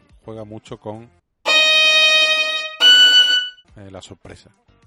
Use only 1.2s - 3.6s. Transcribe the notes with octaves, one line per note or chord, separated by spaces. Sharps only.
D#5
F#6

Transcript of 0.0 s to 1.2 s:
juega mucho con